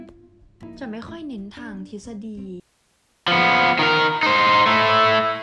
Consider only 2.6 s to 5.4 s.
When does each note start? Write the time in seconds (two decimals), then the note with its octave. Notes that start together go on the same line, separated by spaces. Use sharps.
3.28 F3 B3
3.79 D#3 A#4
4.23 D#4 C5
4.66 A3 E4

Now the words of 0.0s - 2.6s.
จะไม่ค่อยเน้นทางทฤษฎี